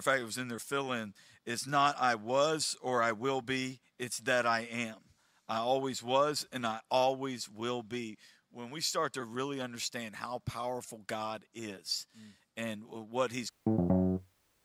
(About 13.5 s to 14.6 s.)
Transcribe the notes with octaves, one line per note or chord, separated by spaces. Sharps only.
A2
F2
F#2